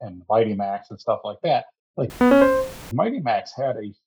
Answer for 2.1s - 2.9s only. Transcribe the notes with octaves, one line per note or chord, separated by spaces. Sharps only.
B3
C#4
C5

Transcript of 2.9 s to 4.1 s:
Mighty Max had a